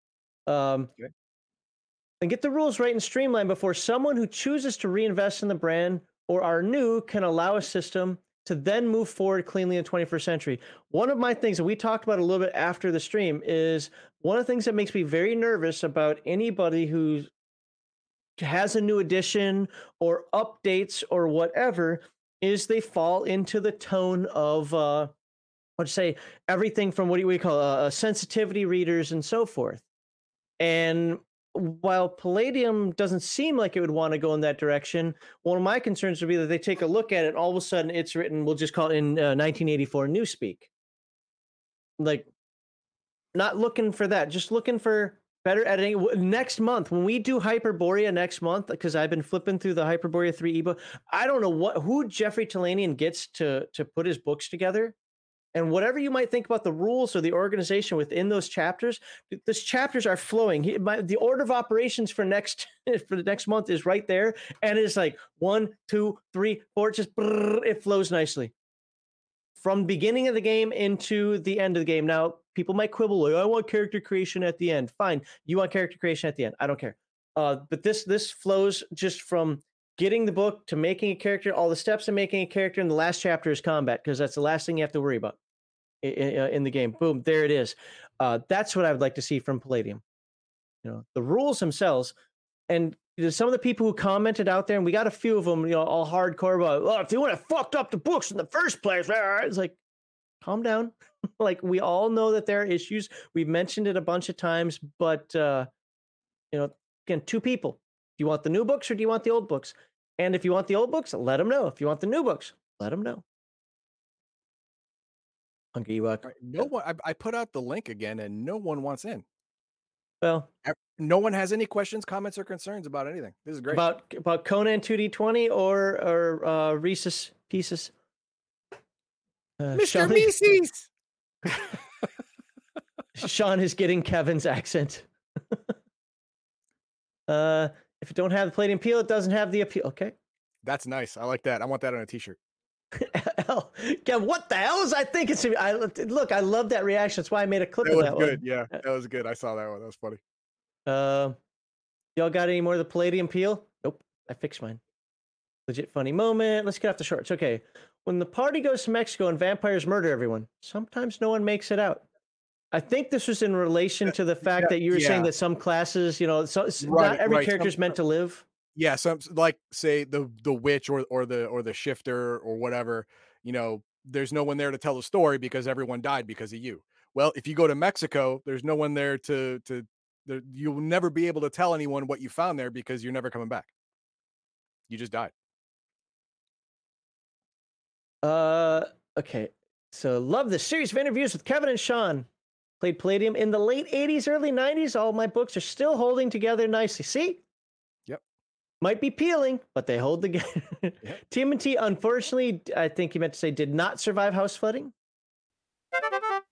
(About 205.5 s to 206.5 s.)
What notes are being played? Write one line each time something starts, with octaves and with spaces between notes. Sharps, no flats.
C5 F5
A4 D5
G4 C5
A4
G4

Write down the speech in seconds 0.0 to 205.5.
Um, Okay. And get the rules right and streamline before someone who chooses to reinvest in the brand or are new can allow a system to then move forward cleanly in the 21st century. One of my things that we talked about a little bit after the stream is one of the things that makes me very nervous about anybody who has a new edition or updates or whatever is they fall into the tone of uh let's say everything from what do we call uh, uh, sensitivity readers and so forth and while palladium doesn't seem like it would want to go in that direction one of my concerns would be that they take a look at it all of a sudden it's written we'll just call it in uh, 1984 newspeak. Like not looking for that just looking for better editing. Next month when we do hyperborea next month because i've been flipping through the hyperborea 3 ebook i don't know what who jeffrey Talanian gets to to put his books together and whatever you might think about the rules or the organization within those chapters th- those chapters are flowing. He, my, the order of operations for next for the next month is right there. And it's like one two three four it just brrr, it flows nicely. From beginning of the game into the end of the game. Now people might quibble like i want character creation at the end. Fine. You want character creation at the end. I don't care. Uh, but this this flows just from getting the book to making a character all the steps of making a character and the last chapter is combat because that's the last thing you have to worry about i- i- uh, in the game. Boom there it is. Uh, that's what i would like to see from palladium. You know the rules themselves and some of the people who commented out there and we got a few of them you know all hardcore about oh if they would have fucked up the books in the first place it's like calm down. Like we all know that there are issues. We've mentioned it a bunch of times but uh you know again two people. Do you want the new books or do you want the old books? And if you want the old books let them know. If you want the new books let them know Ewok. Right, No one I, I put out the link again and no one wants in. Well, no one has any questions, comments, or concerns about anything. This is great. About about Conan 2D20 or or uh, Reese's Pieces. Uh, Mr. Sean, Mises. Sean is getting Kevin's accent. uh, if it don't have the palladium peel, it doesn't have the appeal. Okay. That's nice. I like that. I want that on a t-shirt. Kev, what the hell is I thinking? I look, I love that reaction. That's why I made a clip that of that good. One. Yeah, that was good. I saw that one. That was funny. Uh, y'all got any more of the palladium peel? Nope. I fixed mine. Legit funny moment. Let's get off the shorts. Okay. When the party goes to Mexico and vampires murder everyone, sometimes no one makes it out. I think this was in relation to the fact yeah, that you were yeah. saying that some classes, you know, so, right, not every right. character is meant to live. Yeah, some like say the the witch or or the or the shifter or whatever. You know, there's no one there to tell the story because everyone died because of you. Well, if you go to Mexico, there's no one there to to you'll never be able to tell anyone what you found there because you're never coming back. You just died. Uh, okay. So love this series of interviews with Kevin and Sean. Played Palladium in the late 80s, early 90s. All my books are still holding together nicely. See? Might be peeling, but they hold together. yep. TMNT, unfortunately, I think you meant to say, did not survive house flooding.